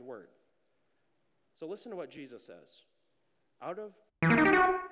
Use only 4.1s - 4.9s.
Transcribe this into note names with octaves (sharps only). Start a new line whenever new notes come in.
E3
A#3
D#4
G4
F#4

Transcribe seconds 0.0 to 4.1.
Word. So listen to what Jesus says. Out of